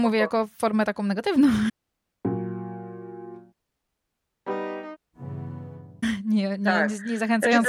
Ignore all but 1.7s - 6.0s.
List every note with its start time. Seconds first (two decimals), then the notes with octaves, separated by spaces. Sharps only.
2.25 A#2 F#3
4.46 G3 B3 D#4 G4
5.16 G2 A#2 C#3 E3 B3